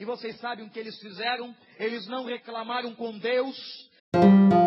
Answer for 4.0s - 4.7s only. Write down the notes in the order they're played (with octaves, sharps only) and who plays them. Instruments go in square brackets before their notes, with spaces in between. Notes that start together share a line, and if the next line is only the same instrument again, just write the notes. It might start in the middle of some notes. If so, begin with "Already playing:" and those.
[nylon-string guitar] F3
G3
F3